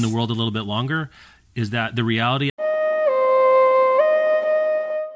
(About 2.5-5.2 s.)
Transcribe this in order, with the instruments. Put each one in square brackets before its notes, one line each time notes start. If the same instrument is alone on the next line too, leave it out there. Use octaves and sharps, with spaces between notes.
[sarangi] D#5
C5
D#5
D#5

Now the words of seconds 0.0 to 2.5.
in the world a little bit longer. Is that the reality?